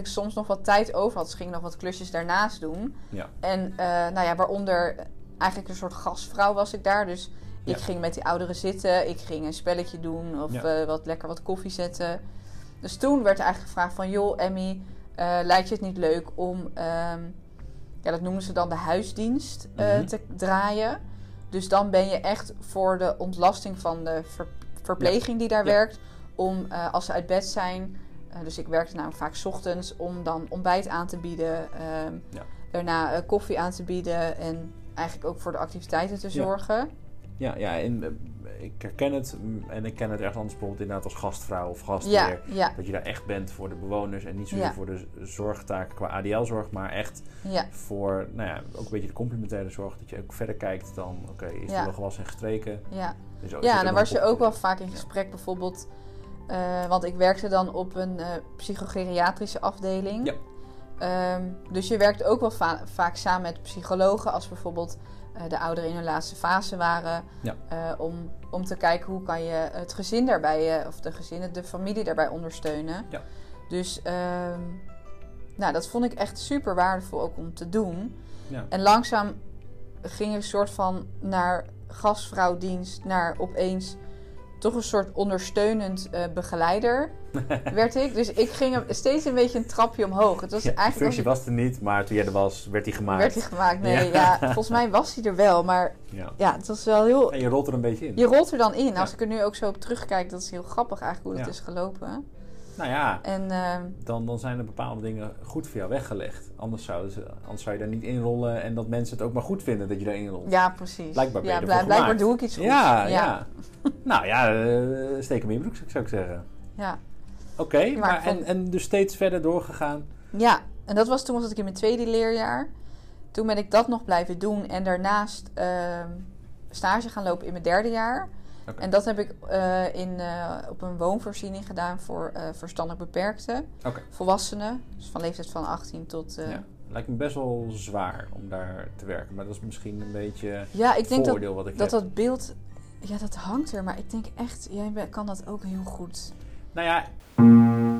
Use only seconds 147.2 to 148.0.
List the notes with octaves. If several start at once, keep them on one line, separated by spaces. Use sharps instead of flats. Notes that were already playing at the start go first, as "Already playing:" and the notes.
A#2